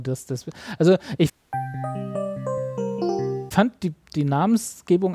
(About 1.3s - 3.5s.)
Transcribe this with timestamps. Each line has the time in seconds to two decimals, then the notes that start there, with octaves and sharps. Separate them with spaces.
1.53 C3 G5
1.74 C3
1.84 D#5
1.95 G3
2.15 G3 D5
2.36 C3
2.47 C5
2.57 C3
2.78 G3 A#4
2.98 G3 F4
3.09 G4
3.19 C3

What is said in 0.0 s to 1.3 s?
das, das. Also ich